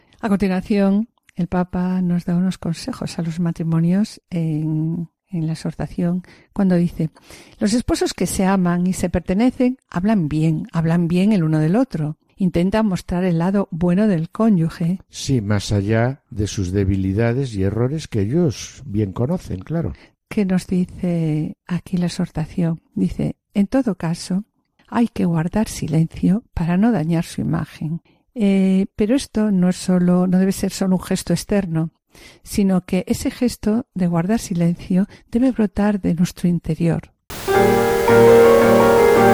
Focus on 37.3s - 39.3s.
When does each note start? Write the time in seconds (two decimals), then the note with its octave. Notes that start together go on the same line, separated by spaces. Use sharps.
37.48 G4
37.54 A#2 G3 A#3 G#4
38.08 A#2 G3 A#3 A#4
38.27 C5
38.44 C#5
38.61 A#2 G3 A#3 C#5
38.80 A#4
38.98 G#4
39.16 A#2 G3 A#3 G4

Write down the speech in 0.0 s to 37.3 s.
A continuación, el Papa nos da unos consejos a los matrimonios en, en la exhortación cuando dice, los esposos que se aman y se pertenecen hablan bien, hablan bien el uno del otro. Intentan mostrar el lado bueno del cónyuge. Sí, más allá de sus debilidades y errores que ellos bien conocen, claro. que nos dice aquí la exhortación. Dice, En todo caso, hay que guardar silencio para no dañar su imagen. Eh, pero esto no es solo, no debe ser solo un gesto externo, sino que ese gesto de guardar silencio debe brotar de nuestro interior,